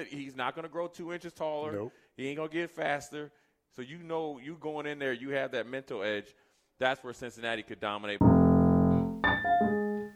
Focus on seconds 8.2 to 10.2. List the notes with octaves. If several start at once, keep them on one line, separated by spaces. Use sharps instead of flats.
F1
A6
F5
G#3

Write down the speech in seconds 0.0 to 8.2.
A, he's not going to grow two inches taller. Nope. He ain't going to get faster. So you know you going in there, you have that mental edge. That's where Cincinnati could dominate.